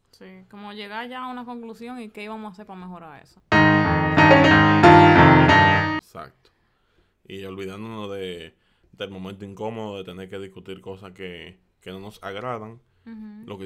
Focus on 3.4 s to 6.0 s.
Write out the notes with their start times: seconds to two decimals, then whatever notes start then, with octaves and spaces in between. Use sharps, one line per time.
3.52 G#2 D#3 D#4
3.85 F2 D#3
4.17 G2 D#3 D#4
4.31 C#4
4.44 D#4
4.51 G#2 D#3
4.83 G2 D#3 F4
5.15 F2 C3 D#3
5.48 G2 D#3 D#4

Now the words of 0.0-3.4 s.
Sí, como llegar ya a una conclusión y qué íbamos a hacer para mejorar eso.